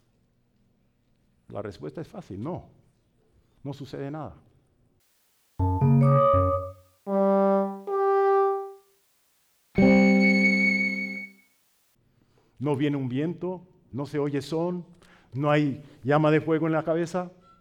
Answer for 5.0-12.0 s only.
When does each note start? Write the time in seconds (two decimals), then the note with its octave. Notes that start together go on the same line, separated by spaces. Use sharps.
5.59 F#2 A5
5.81 C#3 A#3
6.01 C#5 D6 D#6
6.33 F#2
7.08 G3
7.88 G4
9.78 G3 C4 C#7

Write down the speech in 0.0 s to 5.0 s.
La respuesta es fácil, no. No sucede nada.